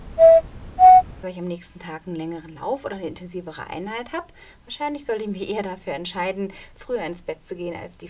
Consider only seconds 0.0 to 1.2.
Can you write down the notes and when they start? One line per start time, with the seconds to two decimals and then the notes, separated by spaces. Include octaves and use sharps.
0.19 E5
0.80 F#5